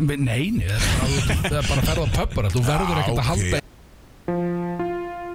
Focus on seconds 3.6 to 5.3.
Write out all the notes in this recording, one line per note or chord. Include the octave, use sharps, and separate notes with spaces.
F3
F4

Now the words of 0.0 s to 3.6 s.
Nei, nei, það er bara, það að ferða á pöppar Þú verður ekkert að halda